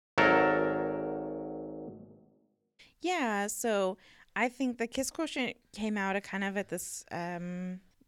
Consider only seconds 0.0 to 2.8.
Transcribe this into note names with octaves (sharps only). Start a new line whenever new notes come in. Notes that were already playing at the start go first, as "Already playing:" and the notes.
G#1 F#3 A4 A#4